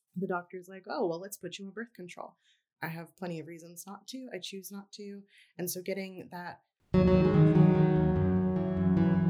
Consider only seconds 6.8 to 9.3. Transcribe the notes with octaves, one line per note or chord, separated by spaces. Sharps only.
D#2 F#3
F#3
D#3
G#3
D#3
D#3 F#3
D#3
D#2
F#2
F#2
E3
F#2
E3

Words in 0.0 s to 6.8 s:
the doctor's like, oh, well, let's put you on birth control. I have plenty of reasons not to. I choose not to. And so getting that